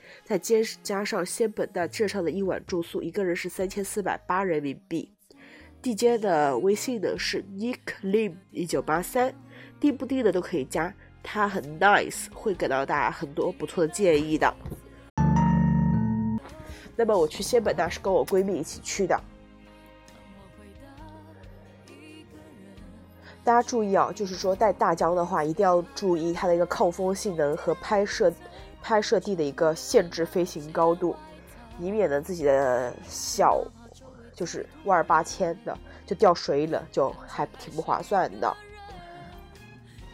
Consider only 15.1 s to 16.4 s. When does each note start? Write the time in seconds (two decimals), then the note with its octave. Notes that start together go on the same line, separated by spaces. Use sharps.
15.18 D2 D3 F3 A3 A5
15.36 A#5
15.94 A#2 A3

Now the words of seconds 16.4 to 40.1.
那么我去仙本那是跟我闺蜜一起去的，大家注意啊，就是说带大疆的话，一定要注意它的一个抗风性能和拍摄拍摄地的一个限制飞行高度，以免呢自己的小。就是万儿八千的就掉水里了，就还挺不划算的。